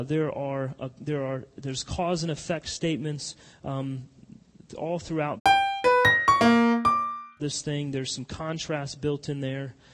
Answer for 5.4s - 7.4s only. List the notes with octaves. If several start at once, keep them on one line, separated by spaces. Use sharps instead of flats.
G5
B4
A#6
C#6
A#3
D6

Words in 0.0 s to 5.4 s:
there are uh, there are there's cause and effect statements um, all throughout